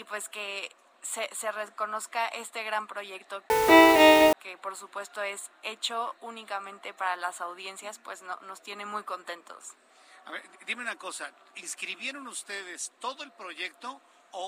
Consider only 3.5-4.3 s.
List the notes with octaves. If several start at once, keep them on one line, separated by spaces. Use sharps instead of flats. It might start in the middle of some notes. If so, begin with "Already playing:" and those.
Already playing: A4 B4
E4 G4
D#4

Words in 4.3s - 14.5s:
que por supuesto es hecho únicamente para las audiencias, pues no, nos tiene muy contentos. A ver, dime una cosa, ¿inscribieron ustedes todo el proyecto o